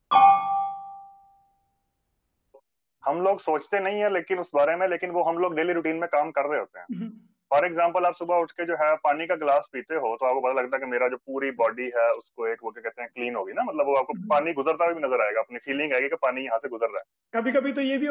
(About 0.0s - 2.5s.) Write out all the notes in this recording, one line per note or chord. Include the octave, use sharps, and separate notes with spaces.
G5 A5 C#6 D6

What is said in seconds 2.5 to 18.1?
ہم لوگ سوچتے نہیں ہیں لیکن اس بارے میں لیکن وہ ہم لوگ ڈیلی روٹین میں کام کر رہے ہوتے ہیں فار ایگزامپل آپ صبح اٹھ کے جو ہے پانی کا گلاس پیتے ہو تو آپ کو پتا لگتا ہے کہ میرا جو پوری باڈی ہے اس کو ایک وہ کہتے ہیں کلین ہوگی نا مطلب وہ آپ کو پانی گزرتا بھی نظر آئے گا اپنی فیلنگ آئے گی کہ پانی یہاں سے گزر رہا ہے کبھی کبھی تو یہ بھی